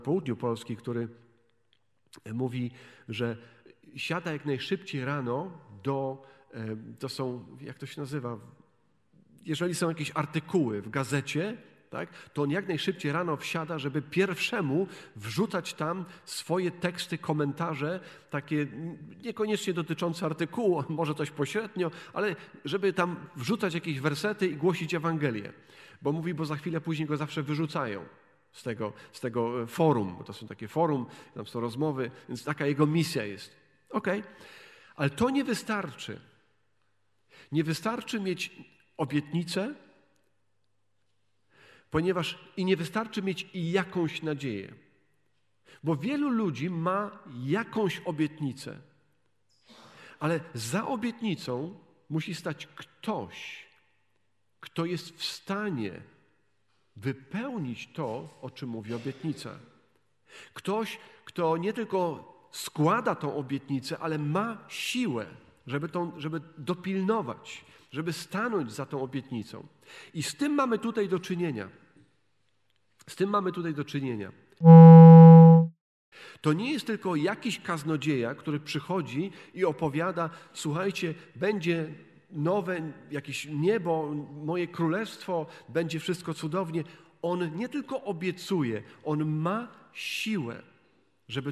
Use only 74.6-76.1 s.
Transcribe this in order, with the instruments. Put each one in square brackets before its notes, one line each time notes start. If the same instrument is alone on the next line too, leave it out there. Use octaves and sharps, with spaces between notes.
[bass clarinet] E3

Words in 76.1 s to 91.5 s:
To nie jest tylko jakiś kaznodzieja, który przychodzi i opowiada: Słuchajcie, będzie nowe jakieś niebo, moje królestwo, będzie wszystko cudownie. On nie tylko obiecuje, on ma siłę, żeby